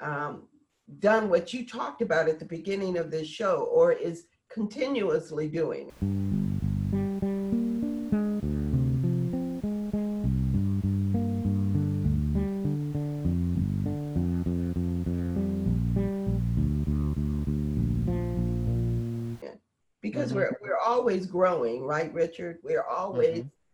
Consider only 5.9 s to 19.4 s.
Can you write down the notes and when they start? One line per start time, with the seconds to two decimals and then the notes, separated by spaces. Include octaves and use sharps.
6.02 G2
6.32 G1
6.62 G1
6.93 G3
7.22 G3
7.52 A#3
7.83 D4
8.12 G#3
8.43 D2
8.73 C3
9.04 F3
9.33 C4
9.64 G#3
9.93 G#3
10.24 C2
10.54 G2
10.84 G2
11.14 A#3
11.45 G2
11.75 D3
12.05 D2
12.35 G3
12.65 D3
12.95 D3
13.25 F2
13.56 G1
13.86 D3
14.16 F2
14.46 F2
14.76 F2
15.06 F2
15.36 G3
15.66 A#1
15.96 G3
16.27 A#1
16.57 D2
16.87 D2
17.17 D2
17.47 D2
17.77 A#1
18.08 F3
18.37 A#1
18.67 A#2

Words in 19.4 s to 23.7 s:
it because Mhm. we're we're always growing right richard? We're always